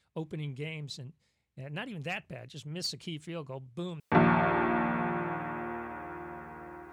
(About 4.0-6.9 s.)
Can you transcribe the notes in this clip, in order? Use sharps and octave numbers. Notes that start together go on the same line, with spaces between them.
A#1 D#2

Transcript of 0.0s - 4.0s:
opening games and. Not even that bad. Just miss a key field goal. Boom,